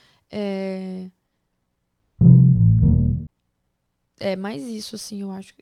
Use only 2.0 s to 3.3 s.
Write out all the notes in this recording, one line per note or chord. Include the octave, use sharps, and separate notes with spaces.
C3 F3 G3
A1
E1 D#3 G3 A#3